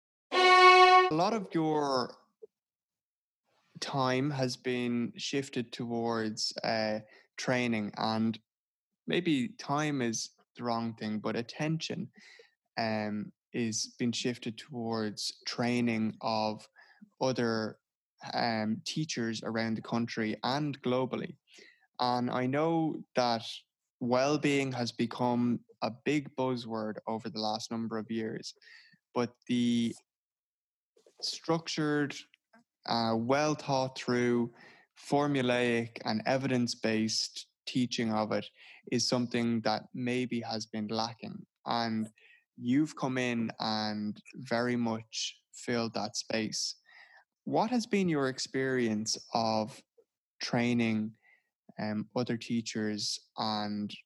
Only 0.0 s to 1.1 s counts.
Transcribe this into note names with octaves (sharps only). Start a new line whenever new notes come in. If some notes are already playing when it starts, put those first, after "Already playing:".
F#4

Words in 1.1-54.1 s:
lot of your time has been shifted towards uh, training, and maybe time is the wrong thing, but attention um, is being shifted towards training of other um, teachers around the country and globally. And I know that well-being has become a big buzzword over the last number of years, but the structured, uh, well thought through, formulaic, and evidence based teaching of it is something that maybe has been lacking. And you've come in and very much filled that space. What has been your experience of training um, other teachers and